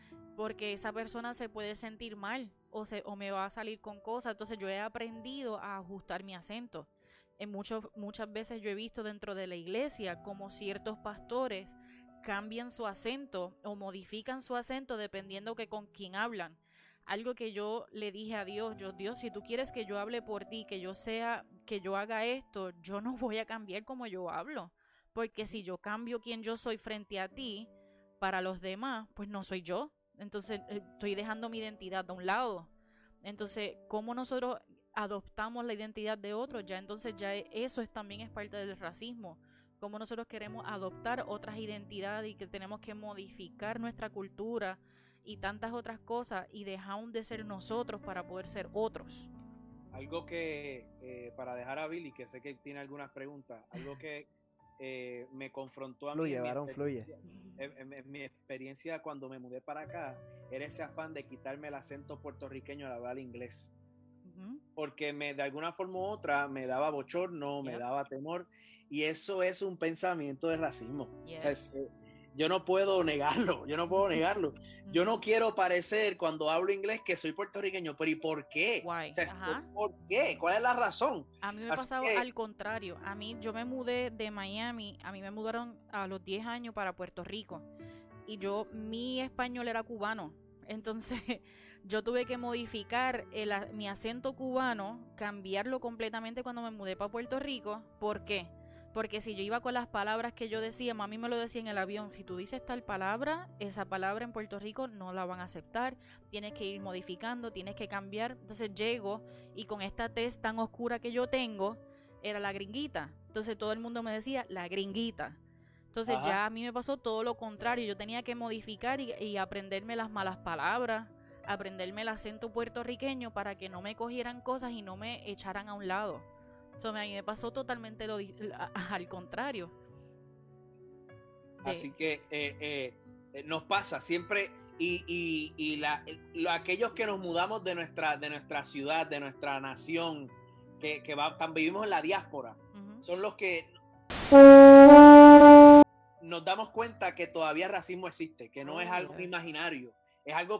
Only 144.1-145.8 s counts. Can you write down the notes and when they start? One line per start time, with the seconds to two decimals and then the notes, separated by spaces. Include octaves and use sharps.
144.33 C#4
144.86 D4
145.40 D4